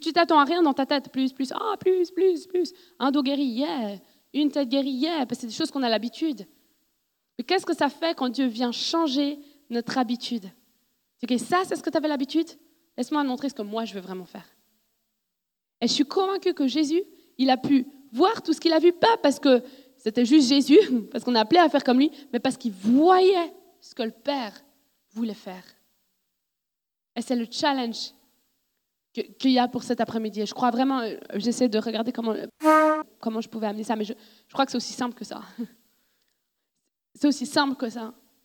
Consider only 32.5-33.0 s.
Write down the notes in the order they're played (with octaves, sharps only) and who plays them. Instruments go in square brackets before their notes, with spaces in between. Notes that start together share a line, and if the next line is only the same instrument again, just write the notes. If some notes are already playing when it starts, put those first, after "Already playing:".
[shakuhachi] D#4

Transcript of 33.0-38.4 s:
comment je pouvais amener ça, mais je, je crois que c'est aussi simple que ça. C'est aussi simple que ça.